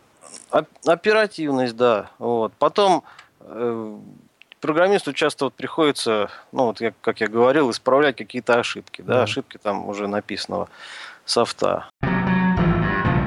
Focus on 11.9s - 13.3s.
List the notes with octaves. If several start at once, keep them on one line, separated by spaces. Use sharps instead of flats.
C3 F#3
F#3
G#1 E3 F3
G2
B1 G2 C#3 F3